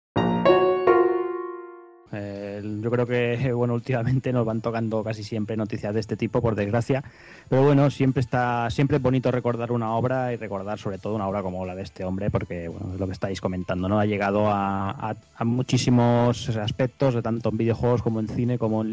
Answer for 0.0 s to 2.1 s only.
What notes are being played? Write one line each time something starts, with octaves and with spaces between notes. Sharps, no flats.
A#1 A#5
F#4 C#5
F4 F#4 A#4 C#6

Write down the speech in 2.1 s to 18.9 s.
Eh, yo creo que, bueno, últimamente nos van tocando casi siempre noticias de este tipo, por desgracia. Pero bueno, siempre está, siempre es bonito recordar una obra y recordar sobre todo una obra como la de este hombre, porque, bueno, es lo que estáis comentando, ¿no? Ha llegado a, a- a muchísimos aspectos, tanto en videojuegos como en cine, como en